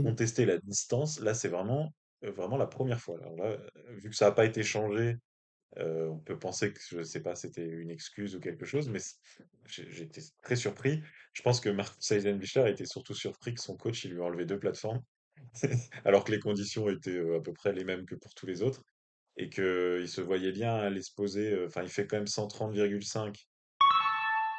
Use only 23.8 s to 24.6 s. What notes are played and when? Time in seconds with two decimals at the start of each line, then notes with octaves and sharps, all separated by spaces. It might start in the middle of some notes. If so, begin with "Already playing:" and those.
23.81 C#6
23.91 E6
24.00 A5